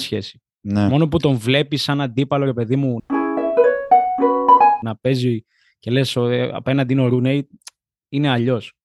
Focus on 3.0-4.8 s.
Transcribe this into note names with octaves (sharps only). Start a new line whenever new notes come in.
C#4 E4 G#4
E5
B4
C#5
F#5
C#4 F#4 B4
B5
G#5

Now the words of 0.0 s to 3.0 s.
σχέση. Ναι. Μόνο που τον βλέπεις σαν αντίπαλο, ρε παιδί μου,